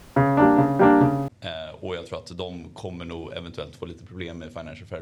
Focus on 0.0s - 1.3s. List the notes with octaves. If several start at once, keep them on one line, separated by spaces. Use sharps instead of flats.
C#3
G3 A#3 D4
C#3
G3 A#3 D4
C#3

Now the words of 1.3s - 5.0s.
Eh, och jag tror att de kommer nog eventuellt få lite problem med Financial Fair